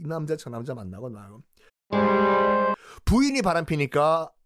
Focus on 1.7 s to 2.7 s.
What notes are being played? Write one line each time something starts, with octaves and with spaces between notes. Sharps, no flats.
G3 G#3 C5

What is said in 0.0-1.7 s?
남자 저 남자 만나고 나고